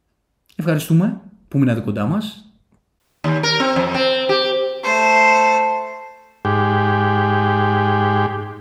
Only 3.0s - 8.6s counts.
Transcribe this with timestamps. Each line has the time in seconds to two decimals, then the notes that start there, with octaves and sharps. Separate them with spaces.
3.24 D#2
3.43 A#4
3.60 C4
3.76 F2
3.95 C4
4.29 G4
4.83 A3 C5
6.45 G#2 G4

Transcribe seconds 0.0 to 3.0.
Ευχαριστούμε που μείνατε κοντά μας.